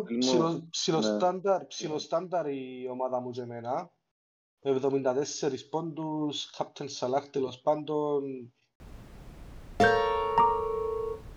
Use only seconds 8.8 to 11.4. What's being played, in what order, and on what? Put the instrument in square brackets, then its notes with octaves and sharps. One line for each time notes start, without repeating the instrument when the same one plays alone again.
[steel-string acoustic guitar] A4 A#4 C#5 [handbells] F5 G6
[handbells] A#5 D6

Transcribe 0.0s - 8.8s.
στείλ μου. Ψιλο- Ψιλοστάνταρ, Ναι. ψιλοστάνταρ η ομάδα μου και εμένα. 74 πόντους, Captain Salah τέλος πάντων.